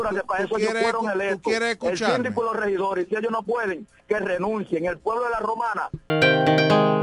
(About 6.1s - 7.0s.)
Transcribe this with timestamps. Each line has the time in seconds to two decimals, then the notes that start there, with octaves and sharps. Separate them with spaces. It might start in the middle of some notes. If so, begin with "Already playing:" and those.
Already playing: D#3 F5
6.22 C3 G5
6.46 D#3
6.58 G5
6.70 G#3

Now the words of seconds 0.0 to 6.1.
basura, que para Tú eso ellos quieres fueron electos. El síndico y los regidores, si ellos no pueden, que renuncien. El pueblo de la romana,